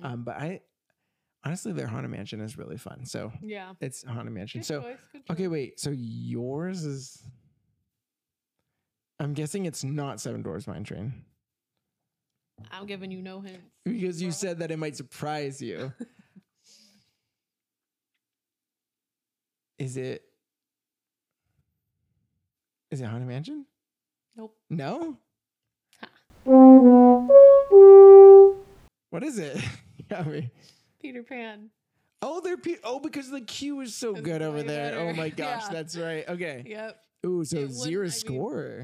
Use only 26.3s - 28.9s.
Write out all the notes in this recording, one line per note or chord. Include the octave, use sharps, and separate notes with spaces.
C4
B3
C#5
G4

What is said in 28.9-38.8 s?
What is it? me. Peter Pan. Oh, they're pe- oh because the queue is so It's good over there. Oh my gosh, Yeah. that's right. Okay. Yep. Ooh, so It zero I mean, score.